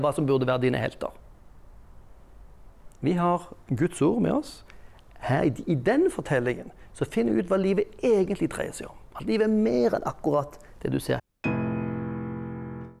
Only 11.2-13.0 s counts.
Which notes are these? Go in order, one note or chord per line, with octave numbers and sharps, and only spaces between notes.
F1 A2 E4 D#7